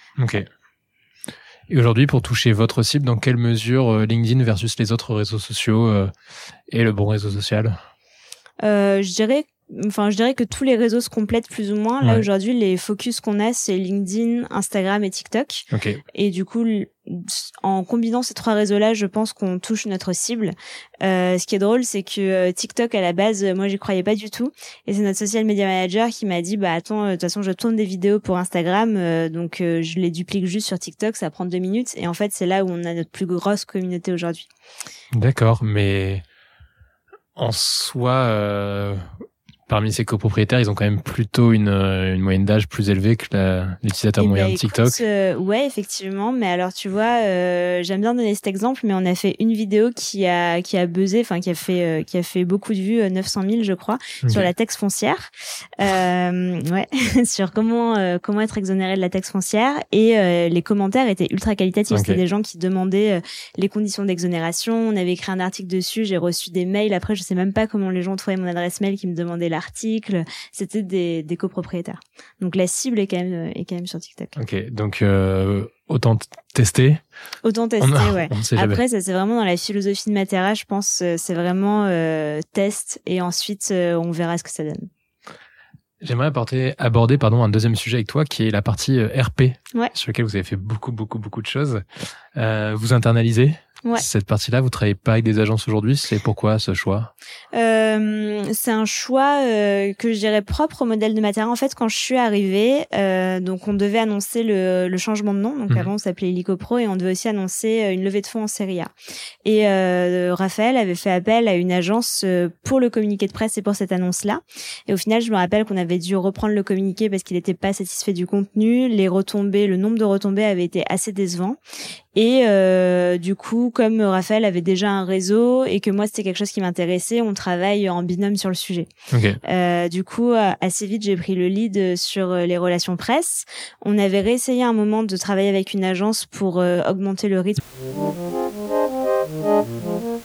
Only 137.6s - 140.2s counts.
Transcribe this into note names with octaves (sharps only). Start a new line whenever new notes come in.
C3
D#3 G3 D4
F3
C4 F4 G#4
G#3
D4 G#4 C5 D#5
C4
G4 C5 D#5
D#3
G#3 D4 G#4 D#5
A#2
F3 G#3
A#3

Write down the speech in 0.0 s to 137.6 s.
Ok. Et aujourd'hui, pour toucher votre cible, dans quelle mesure LinkedIn versus les autres réseaux sociaux est le bon réseau social? Je dirais enfin je dirais que tous les réseaux se complètent plus ou moins. Là Ouais. aujourd'hui les focus qu'on a c'est LinkedIn, Instagram et TikTok Ok. et du coup en combinant ces trois réseaux-là, je pense qu'on touche notre cible. Euh, ce qui est drôle, c'est que euh, TikTok à la base, euh, moi j'y croyais pas du tout, et c'est notre social media manager qui m'a dit bah attends, euh, de toute façon je tourne des vidéos pour Instagram, euh, donc euh, je les duplique juste sur TikTok, ça prend deux minutes, et en fait c'est là où on a notre plus grosse communauté aujourd'hui. D'accord, mais en soi, euh, parmi ces copropriétaires, ils ont quand même plutôt une, euh, une moyenne d'âge plus élevée que l'utilisateur eh moyen ben, de TikTok. Euh, ouais, effectivement. Mais alors, tu vois, euh, j'aime bien donner cet exemple, mais on a fait une vidéo qui a qui a buzzé, enfin qui a fait euh, qui a fait beaucoup de vues, 900 000, je crois, sur la taxe foncière. ouais, sur comment comment être exonéré de la taxe foncière. Et les commentaires étaient ultra qualitatifs. C'était des gens qui demandaient les conditions d'exonération. On avait écrit un article dessus. J'ai reçu des mails. Après, je sais même pas comment les gens trouvaient mon adresse mail qui me demandaient la article, c'était des, des copropriétaires. Donc la cible est quand même est quand même sur TikTok. Ok, donc euh, autant tester. Autant tester, ouais. Après, ça c'est vraiment dans la philosophie de Matera, je pense. Euh, c'est vraiment euh, test et ensuite euh, on verra ce que ça donne. J'aimerais aborder, pardon, un deuxième sujet avec toi qui est la partie euh, RP, ouais. sur lequel vous avez fait beaucoup, beaucoup, beaucoup de choses. Euh, vous internalisez Ouais. Cette partie-là, vous travaillez pas avec des agences aujourd'hui. C'est pourquoi ce choix? Euh, C'est un choix euh, que je dirais propre au modèle de Matera. En fait, quand je suis arrivée, euh, donc on devait annoncer le, le changement de nom. Donc Mhm. avant, on s'appelait Helicopro et on devait aussi annoncer euh, une levée de fonds en série A. Et euh, Raphaël avait fait appel à une agence euh, pour le communiqué de presse et pour cette annonce-là. Et au final, je me rappelle qu'on avait dû reprendre le communiqué parce qu'il n'était pas satisfait du contenu. Les retombées, le nombre de retombées avait été assez décevant. Et euh, du coup, comme Raphaël avait déjà un réseau et que moi c'était quelque chose qui m'intéressait, on travaille en binôme sur le sujet. Ok. Euh, du coup, euh, assez vite, j'ai pris le lead sur euh, les relations presse. On avait réessayé un moment de travailler avec une agence pour euh, augmenter le rythme